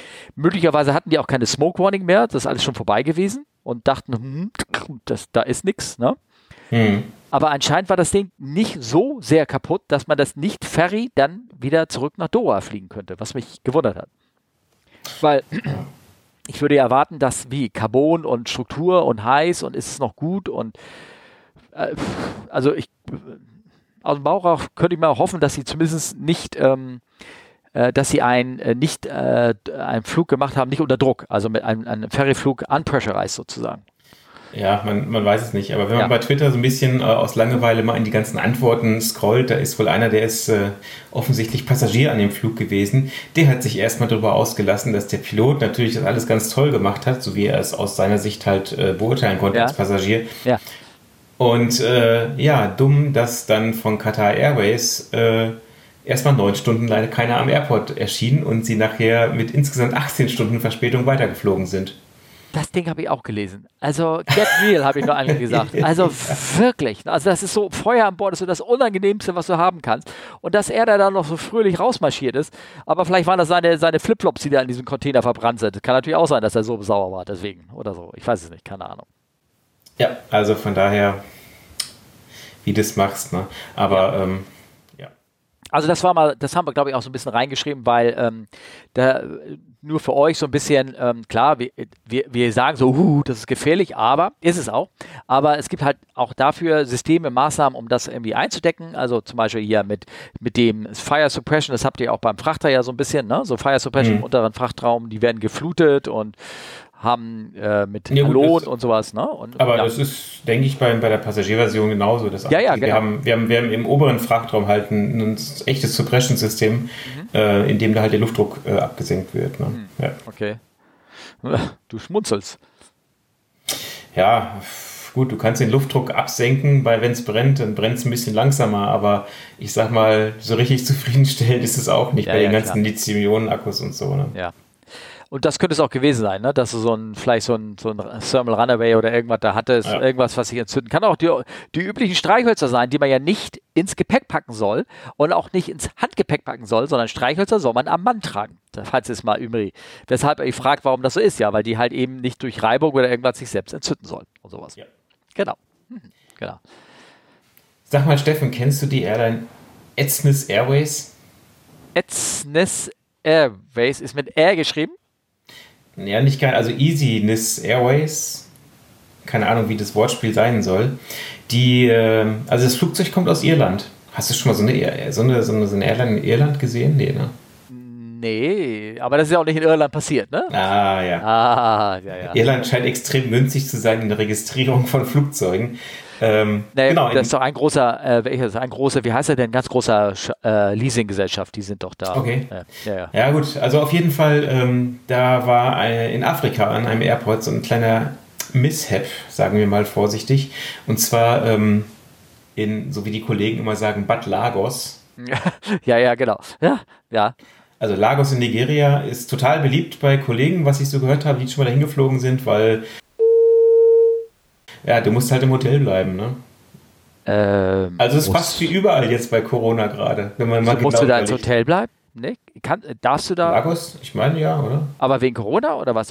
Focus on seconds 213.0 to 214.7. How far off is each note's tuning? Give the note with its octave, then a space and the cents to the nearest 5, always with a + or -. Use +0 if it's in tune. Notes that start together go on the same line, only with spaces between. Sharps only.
A#4 -35